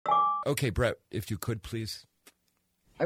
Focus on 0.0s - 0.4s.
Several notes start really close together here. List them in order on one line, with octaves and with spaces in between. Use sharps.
E6 G#5 D6